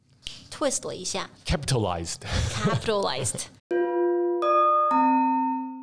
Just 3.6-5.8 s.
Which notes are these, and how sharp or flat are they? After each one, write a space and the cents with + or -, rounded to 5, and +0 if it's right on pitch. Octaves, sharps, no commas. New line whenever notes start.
F4 +0 B4 +0
D5 +35 D#6 -25
C4 +0 A#5 -40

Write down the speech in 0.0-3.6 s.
twist 了一下，capitalized，capitalized。